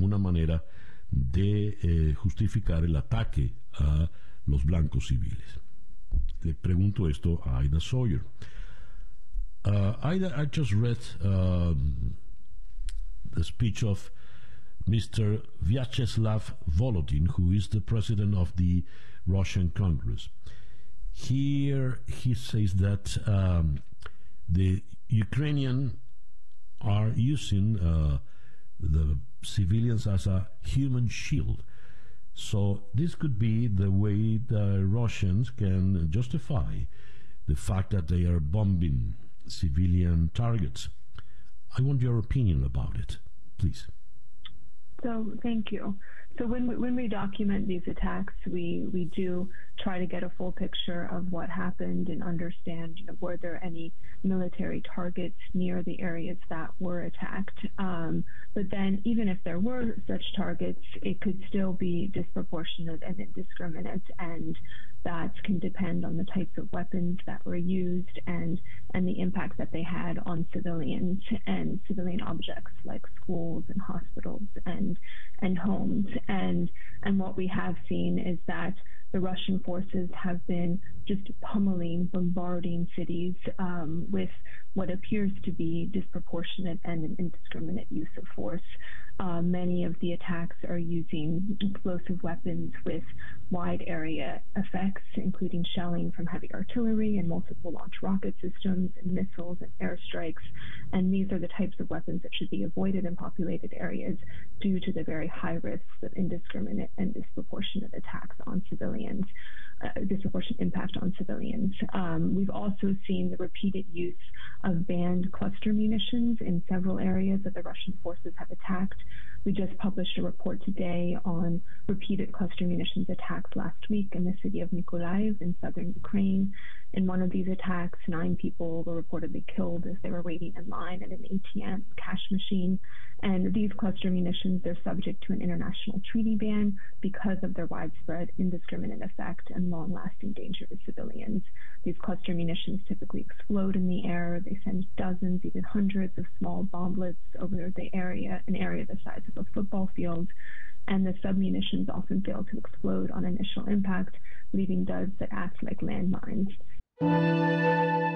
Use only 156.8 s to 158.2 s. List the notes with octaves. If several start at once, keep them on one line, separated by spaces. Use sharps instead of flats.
E3 D4 B4 A5